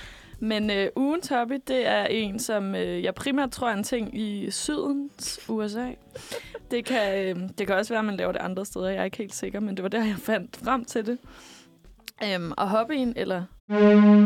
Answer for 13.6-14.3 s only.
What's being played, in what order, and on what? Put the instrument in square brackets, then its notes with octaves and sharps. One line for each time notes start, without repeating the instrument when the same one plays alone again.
[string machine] G#3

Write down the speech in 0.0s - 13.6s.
Men øh, ugens hobby, det er en, som øh, jeg primært tror er en ting i sydens USA. Det kan, øh, det kan også være, at man laver det andre steder. Jeg er ikke helt sikker, men det var der, jeg fandt frem til det. Øhm, og hobbyen, eller